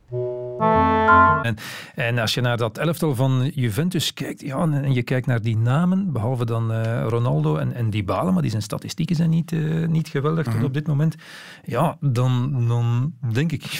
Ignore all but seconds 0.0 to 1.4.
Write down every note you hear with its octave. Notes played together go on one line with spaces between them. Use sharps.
B2
E3 A3
F2
F2 C6 F6
D#3